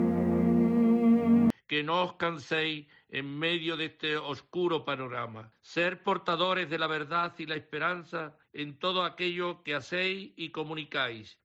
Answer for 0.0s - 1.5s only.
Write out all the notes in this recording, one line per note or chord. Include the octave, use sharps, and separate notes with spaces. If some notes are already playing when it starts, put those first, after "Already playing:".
Already playing: F2 F3 G#3 A#3
A#3
F#2 D#3 G#3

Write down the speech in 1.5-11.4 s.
que no os canséis en medio de este oscuro panorama. Ser portadores de la verdad y la esperanza en todo aquello que hacéis y comunicáis,